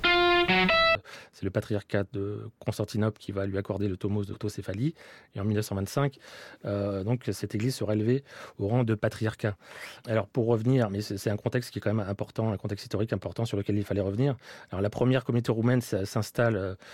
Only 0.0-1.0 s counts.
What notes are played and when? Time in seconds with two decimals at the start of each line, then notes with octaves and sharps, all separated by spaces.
0.05 F4
0.49 F#3
0.70 E5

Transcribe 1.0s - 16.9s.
c'est le patriarcat de Constantinople qui va lui accorder le tomos d'autocéphalie. Et en 1925, donc cette Église sera élevée au rang de patriarcat. Alors pour revenir, mais c'est un contexte qui est quand même important, un contexte historique important sur lequel il fallait revenir. Alors la première communauté roumaine s'installe euh,